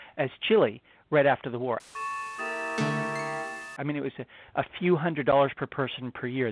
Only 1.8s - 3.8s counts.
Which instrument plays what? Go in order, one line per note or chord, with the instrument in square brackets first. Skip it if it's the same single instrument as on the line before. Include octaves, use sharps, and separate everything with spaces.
[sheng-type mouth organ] A4 [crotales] C#6 A6 E7
[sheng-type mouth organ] A#3 E4 G4 [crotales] D#6 A6 E7
[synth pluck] D3 A3
C7 C#7